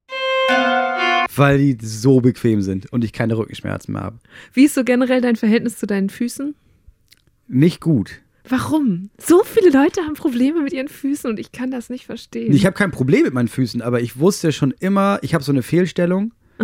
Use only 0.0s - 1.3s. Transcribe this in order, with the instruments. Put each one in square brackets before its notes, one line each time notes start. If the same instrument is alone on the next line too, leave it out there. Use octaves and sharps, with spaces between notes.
[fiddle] C5
[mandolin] B3 F5 F#5
[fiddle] F4 F#4